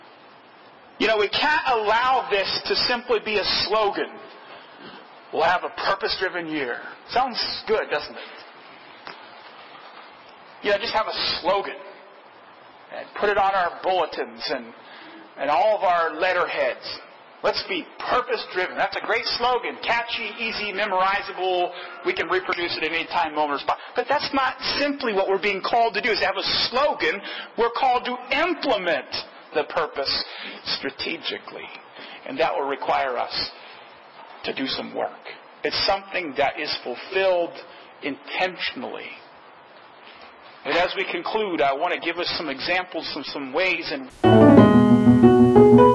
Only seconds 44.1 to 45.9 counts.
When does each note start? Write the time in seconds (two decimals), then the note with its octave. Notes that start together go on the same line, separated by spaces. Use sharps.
44.24 A2 F#4
44.32 A3
44.41 E3 D4
44.48 C#4
44.56 B2 G#3
44.73 B2
44.90 B2
45.06 B2
45.23 B2 F#4
45.39 B2
45.55 B2 G#4
45.72 B2
45.78 B4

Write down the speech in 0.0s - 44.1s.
You know, we can't allow this to simply be a slogan. We'll have a purpose driven year. Sounds good, doesn't it? You know, just have a slogan and put it on our bulletins and, and all of our letterheads. Let's be purpose driven. That's a great slogan. Catchy, easy, memorizable. We can reproduce it at any time, moment, or spot. But that's not simply what we're being called to do, is to have a slogan. We're called to implement the purpose strategically. And that will require us to do some work. It's something that is fulfilled intentionally. And as we conclude, I want to give us some examples of some ways in